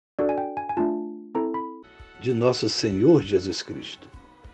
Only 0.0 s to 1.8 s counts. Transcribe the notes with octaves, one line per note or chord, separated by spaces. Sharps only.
D4 F#4 A4 D5
G#5
G5
G#5
G#5
A3 D4 F4 A5
C4 E4 A4 A#5
B5